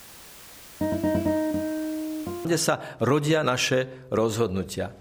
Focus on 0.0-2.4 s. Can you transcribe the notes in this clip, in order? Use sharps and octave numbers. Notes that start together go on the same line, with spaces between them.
D#4
E4
D#4
E4
D#4
D#4
F4